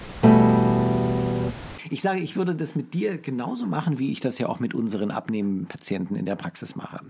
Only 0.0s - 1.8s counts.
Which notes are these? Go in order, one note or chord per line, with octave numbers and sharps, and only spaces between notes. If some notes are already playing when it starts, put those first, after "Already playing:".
E2 B2 G3 A3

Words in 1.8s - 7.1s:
Ich sage, ich würde das mit dir genauso machen, wie ich das ja auch mit unseren Abnehmpatienten in der Praxis mache.